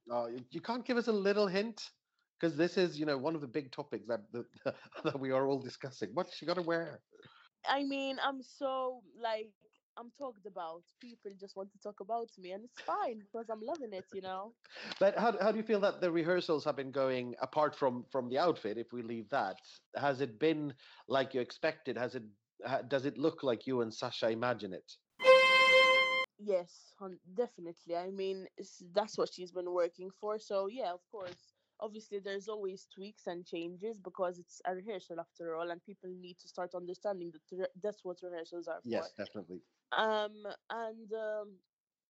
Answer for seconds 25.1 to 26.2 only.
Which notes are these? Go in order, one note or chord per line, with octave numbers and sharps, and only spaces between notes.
C5 C6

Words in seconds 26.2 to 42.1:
Yes, definitely. I mean, that's what she's been working for. So yeah, of course. Obviously, there's always tweaks and changes because it's a rehearsal after all, and people need to start understanding that that's what rehearsals are for. Yes, definitely. Um, and um,